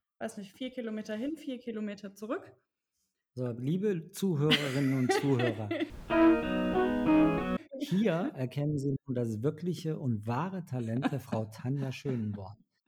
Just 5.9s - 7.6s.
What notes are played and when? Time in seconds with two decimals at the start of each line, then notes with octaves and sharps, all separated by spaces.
6.10 A#3 D#4 E4 A#4 D#5
6.43 F#3 B3 D#4
6.74 G#3 B3 D#4 F#4
7.06 E3 G#3 C#4 D#4 G#4
7.38 F#3 B3 F#4